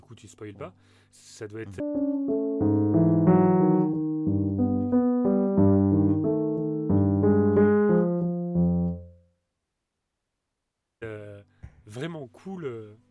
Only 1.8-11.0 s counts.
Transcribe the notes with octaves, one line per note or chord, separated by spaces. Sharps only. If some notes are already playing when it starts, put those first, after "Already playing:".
Already playing: D4
C#4
A3
G#2
E3
F#3
D#3
D#3
G2
B3
B3
G3
G2
D#3
A3
D#3
G2
G#3
G#3
F3
F3
F2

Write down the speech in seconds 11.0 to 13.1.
euh, vraiment cool euh,